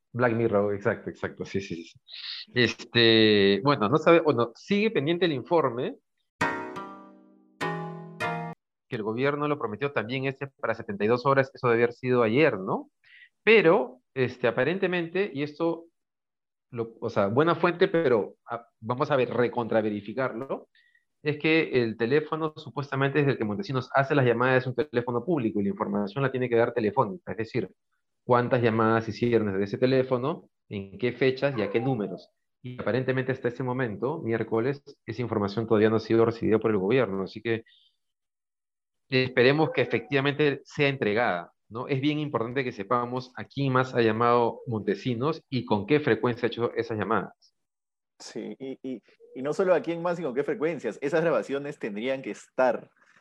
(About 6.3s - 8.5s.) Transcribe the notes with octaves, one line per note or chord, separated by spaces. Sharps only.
B3 C#4 D#4 F#4 A4 B4
G3
E3 G#3 F#4 D5
E3 A#3 E4 F4 D#5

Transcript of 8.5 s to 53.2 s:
que el gobierno lo prometió también este para 72 horas, eso debe haber sido ayer, ¿no? Pero, este, aparentemente, y esto, lo, o sea, buena fuente, pero ah, vamos a ver, recontraverificarlo, es que el teléfono supuestamente desde el que Montesinos hace las llamadas es un teléfono público y la información la tiene que dar telefónica, es decir, cuántas llamadas hicieron desde ese teléfono, en qué fechas y a qué números. Y aparentemente hasta ese momento, miércoles, esa información todavía no ha sido recibida por el gobierno, así que esperemos que efectivamente sea entregada. ¿no? Es bien importante que sepamos a quién más ha llamado Montesinos y con qué frecuencia ha hecho esas llamadas. Sí, y, y, no solo a quién más y con qué frecuencias, esas grabaciones tendrían que estar.